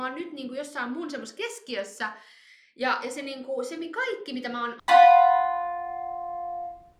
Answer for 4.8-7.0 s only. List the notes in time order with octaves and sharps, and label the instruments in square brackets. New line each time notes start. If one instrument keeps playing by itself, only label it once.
[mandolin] F4 F#5 B5